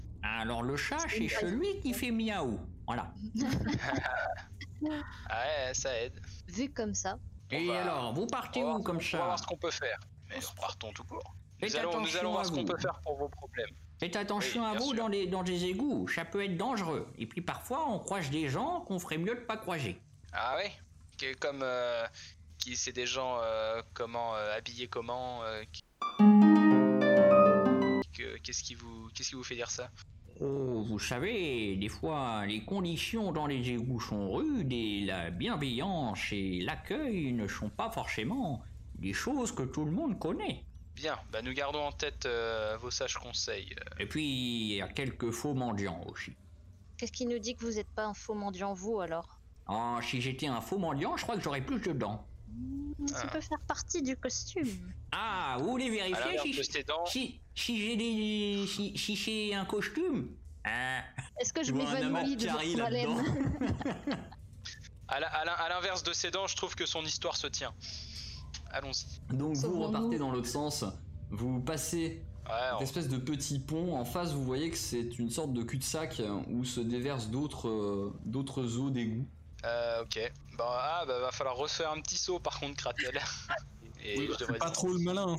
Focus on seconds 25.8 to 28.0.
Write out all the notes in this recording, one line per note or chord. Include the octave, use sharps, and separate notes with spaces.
D6
G#3
D#4
D#4
C3
D5
G2
D#6
A4
C4
B5